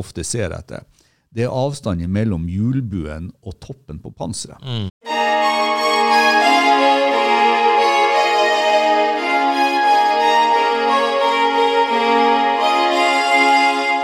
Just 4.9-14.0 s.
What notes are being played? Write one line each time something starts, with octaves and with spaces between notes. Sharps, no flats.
A#3 D#4 G#4 A#5
C#6
A#3 D#4 G#4 C#6
G#5
C#4 F4 G#4 F5
C#5
A#3 F4 G#4 A#4
A#3 F4 G#4 C#5
D#5
A#3 D#4 G#4
C#4 F4 G#4 F5
G#5
A#3 D#4 G#4 G#5
A#5
A#3 C#4 G#4 A#4
C#5
C#4 G#4 A#4
A#4
A#3 C#4 G#4 A#4
C#4 F4 G#4 D#5
F5
C#4 F4 G#4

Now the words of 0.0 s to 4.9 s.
ofte ser etter. Det er avstanden mellom hjulbuen og toppen på panseret.